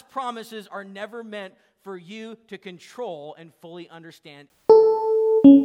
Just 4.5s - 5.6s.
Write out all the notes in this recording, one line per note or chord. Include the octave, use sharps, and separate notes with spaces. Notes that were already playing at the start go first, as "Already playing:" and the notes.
A4
C#4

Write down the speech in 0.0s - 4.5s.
promises are never meant for you to control and fully understand.